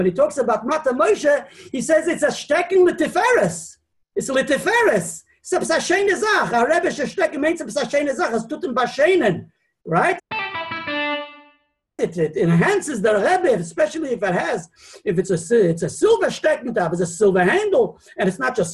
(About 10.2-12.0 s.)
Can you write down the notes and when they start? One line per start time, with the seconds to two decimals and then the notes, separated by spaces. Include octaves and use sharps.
10.32 A4
10.39 G4
10.55 E4
10.72 E4
10.88 D4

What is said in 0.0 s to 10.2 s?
When he talks about Mata Moshe, he says it's a stecken litiferes. It's litiferes. It's a schöne Sache. A rebische stecken means a schöne Sache. Es tut right?